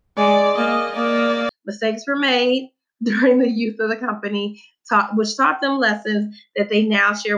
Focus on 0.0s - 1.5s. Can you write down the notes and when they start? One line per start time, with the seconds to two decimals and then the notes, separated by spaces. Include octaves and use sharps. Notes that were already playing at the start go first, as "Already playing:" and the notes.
0.17 G#3 D5
0.57 A#3 D#5
0.96 A#3 D5